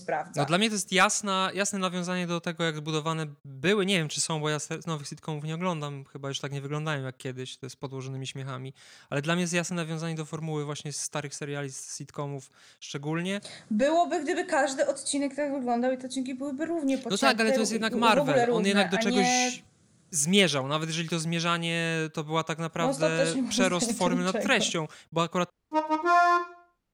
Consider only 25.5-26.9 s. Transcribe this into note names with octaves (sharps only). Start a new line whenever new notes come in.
D#4
D#4
F4